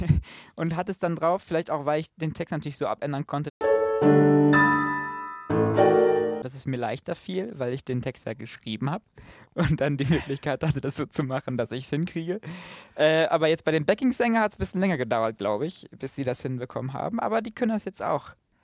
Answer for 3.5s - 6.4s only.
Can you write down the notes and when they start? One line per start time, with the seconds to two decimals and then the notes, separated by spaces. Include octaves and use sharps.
3.61 A4 C#5
4.01 D3 G3 A3 D4 D#4
4.53 B5 D#6 E6 A6
5.50 A1 A3
5.74 A3 D#4 F#4 A#4 D5 G5